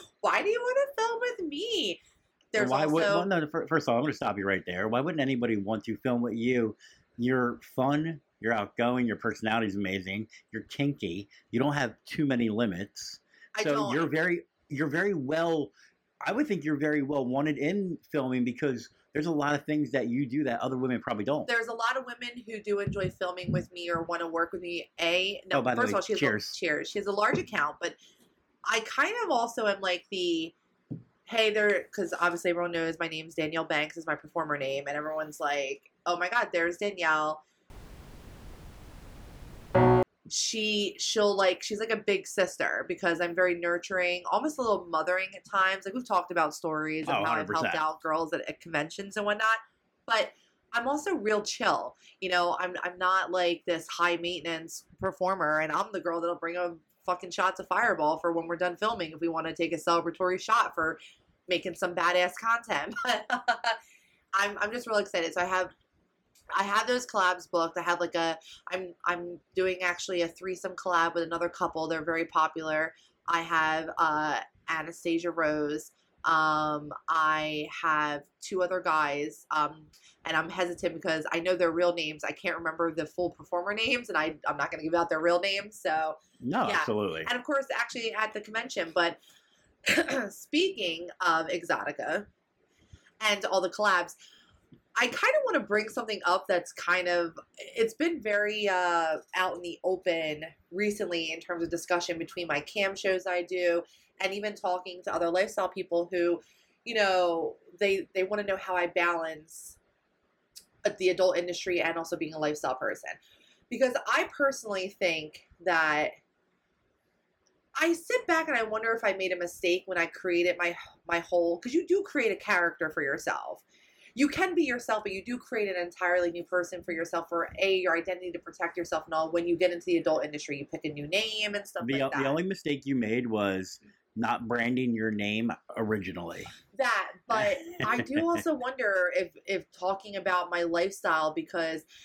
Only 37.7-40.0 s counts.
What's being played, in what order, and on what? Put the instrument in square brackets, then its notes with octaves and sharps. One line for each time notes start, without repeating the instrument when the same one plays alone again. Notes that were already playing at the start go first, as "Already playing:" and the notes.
[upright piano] B1 [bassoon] F#3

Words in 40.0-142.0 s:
She she'll like she's like a big sister because I'm very nurturing, almost a little mothering at times. Like we've talked about stories of Oh, how I've helped out girls at, at conventions and whatnot, but I'm also real chill. You know, I'm I'm not like this high maintenance performer, and I'm the girl that'll bring a fucking shots of Fireball for when we're done filming if we want to take a celebratory shot for making some badass content. But I'm I'm just real excited. So I have I have those collabs booked. I have like a I'm I'm doing actually a threesome collab with another couple. They're very popular. I have uh, Anastasia Rose. Um, I have two other guys, um, and I'm hesitant because I know their real names. I can't remember the full performer names, and I I'm not going to give out their real names. So no, yeah. absolutely. and of course actually at the convention but speaking of exotica and all the collabs i kind of want to bring something up that's kind of it's been very uh, out in the open recently in terms of discussion between my cam shows i do and even talking to other lifestyle people who you know they they want to know how i balance the adult industry and also being a lifestyle person because i personally think that I sit back and I wonder if I made a mistake when I created my my whole because you do create a character for yourself. You can be yourself, but you do create an entirely new person for yourself for a your identity to protect yourself and all. When you get into the adult industry, you pick a new name and stuff The, like that. the only mistake you made was not branding your name originally. that, but I do also wonder if if talking about my lifestyle because